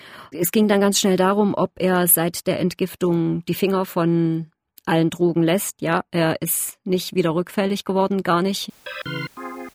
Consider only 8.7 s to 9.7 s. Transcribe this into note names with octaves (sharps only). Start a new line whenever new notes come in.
C5 D5 B5 D#6 E6 G#6
C#3 E3 B4 C6 F6
C4 F4 G#4